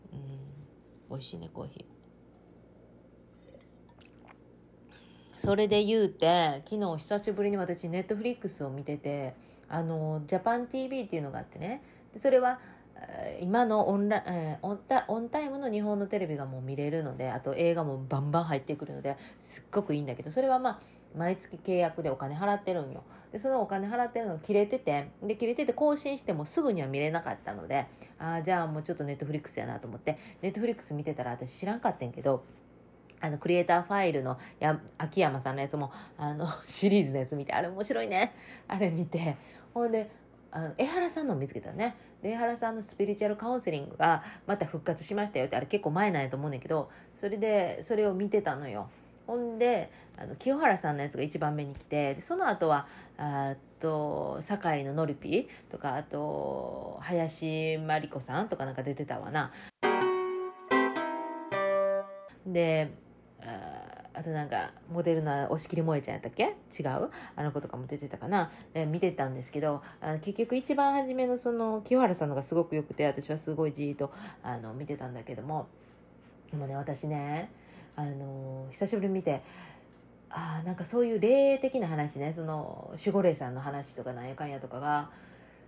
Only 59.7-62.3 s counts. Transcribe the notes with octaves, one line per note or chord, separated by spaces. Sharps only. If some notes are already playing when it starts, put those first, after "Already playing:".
G3 A#3 F#4 G#4 G5
F#4
A3 C4 G4 B4 C5
D#4 E4
G3 D5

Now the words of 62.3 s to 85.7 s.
で、ああとなんか、モデルの押切萌えちゃんやったっけ？違う？あの子とかも出てたかな、え見てたんですけど、あ結局一番初めのその、清原さんのがすごく良くて、私はすごいじーっと、あの、見てたんだけども、でもね、私ね、あの、久しぶりに見て、ああ、なんかそういう霊的な話ね、その、守護霊さんの話とかなんやかんやとかが、